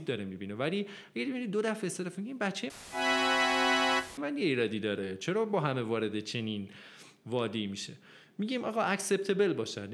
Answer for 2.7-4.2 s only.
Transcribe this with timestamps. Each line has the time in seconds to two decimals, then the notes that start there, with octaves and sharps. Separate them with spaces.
2.93 C4 F#4 E5 F#5 G#5 B5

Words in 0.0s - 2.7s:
داره می‌بینه. ولی اگه ببینید دو دفعه سه دفعه این بچه